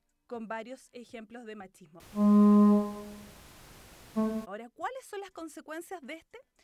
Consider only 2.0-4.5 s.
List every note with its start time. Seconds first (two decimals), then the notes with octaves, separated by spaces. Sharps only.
2.15 G#3
4.17 A3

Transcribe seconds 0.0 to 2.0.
con varios ejemplos de machismo.